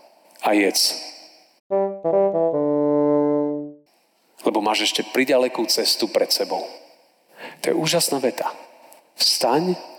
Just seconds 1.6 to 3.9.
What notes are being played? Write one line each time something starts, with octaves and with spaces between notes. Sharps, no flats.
G3
E3
G3
E3
D3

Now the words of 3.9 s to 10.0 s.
lebo máš ešte pridalekú cestu pred sebou. To je úžasná veta. Vstaň